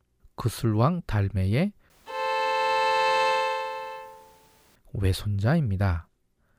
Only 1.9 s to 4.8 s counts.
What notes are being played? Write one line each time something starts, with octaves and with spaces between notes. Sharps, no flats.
A4 C5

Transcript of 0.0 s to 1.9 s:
그술왕 달메의